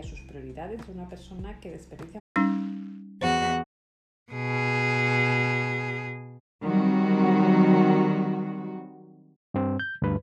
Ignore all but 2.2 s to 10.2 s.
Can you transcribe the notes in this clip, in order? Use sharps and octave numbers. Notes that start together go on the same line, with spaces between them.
G3 C#4 D#4
E2 F#4 C5
B2 G#4
D#3 F#3 G3 C4 F#4
G2 C4
G6
D2 G2 B4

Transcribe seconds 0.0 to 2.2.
a sus prioridades es una persona que desperdicia